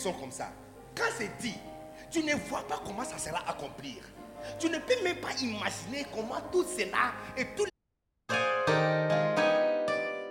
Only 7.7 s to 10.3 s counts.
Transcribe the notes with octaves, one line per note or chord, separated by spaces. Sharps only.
G#4 C5 D5 F5 F#5 G#5
D#3 G4 A4 A#4 D5
G#3 F4
B3 D#4 G4 G#5
D5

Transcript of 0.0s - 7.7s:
sont comme ça. Quand c'est dit, tu ne vois pas comment ça sera accomplir. Tu ne peux même pas imaginer comment tout cela et toutes